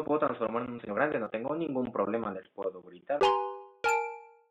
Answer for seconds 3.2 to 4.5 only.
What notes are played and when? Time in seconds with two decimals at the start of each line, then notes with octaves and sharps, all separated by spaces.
3.21 G4 B4 G#5 A#5 C6
3.84 A#4 G#5 A5 D7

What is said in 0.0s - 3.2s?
puedo transformar en un señor grande, no tengo ningún problema, les puedo gritar,